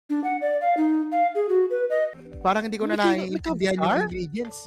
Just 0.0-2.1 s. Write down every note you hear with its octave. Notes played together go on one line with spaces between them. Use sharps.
D4
F#5
D5
F5
D#4
F5
G#4
F#4
B4
D#5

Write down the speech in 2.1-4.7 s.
parang hindi ko na naiintindihan yung ingredients.